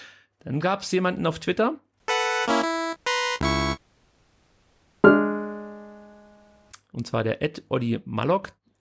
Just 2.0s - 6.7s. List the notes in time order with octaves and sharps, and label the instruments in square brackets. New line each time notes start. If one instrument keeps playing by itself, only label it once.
[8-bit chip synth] A4 B4 F#5
A#3 C#4 E4
E4
B4 A#5 C6
C#2 E4 C#6
[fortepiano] G#3 D4 F6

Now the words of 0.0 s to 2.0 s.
Dann gab es jemanden auf Twitter,